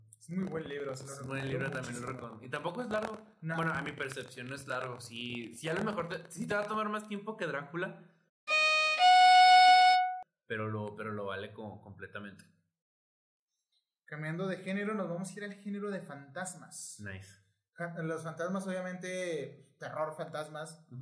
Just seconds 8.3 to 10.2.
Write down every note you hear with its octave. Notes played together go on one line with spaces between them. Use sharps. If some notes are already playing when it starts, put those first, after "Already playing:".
D#5
F#5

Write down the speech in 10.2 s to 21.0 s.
pero lo, pero lo vale como completamente. Cambiando de género, nos vamos a ir al género de fantasmas. Nice. Los fantasmas, obviamente, terror, fantasmas.